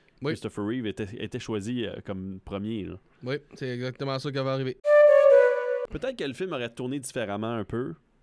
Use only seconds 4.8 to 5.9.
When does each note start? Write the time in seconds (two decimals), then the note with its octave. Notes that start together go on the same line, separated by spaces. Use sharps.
4.85 D5
5.08 C#5
5.30 B4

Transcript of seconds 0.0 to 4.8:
Oui. Christopher Reeve était, était choisi euh, comme premier. là. Oui, c'est exactement ça qui va arriver.